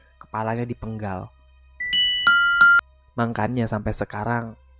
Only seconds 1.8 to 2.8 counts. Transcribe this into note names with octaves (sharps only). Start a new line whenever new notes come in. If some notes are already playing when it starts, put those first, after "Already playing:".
Already playing: B6
F#7
F6
F6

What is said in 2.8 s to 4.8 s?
Makanya sampai sekarang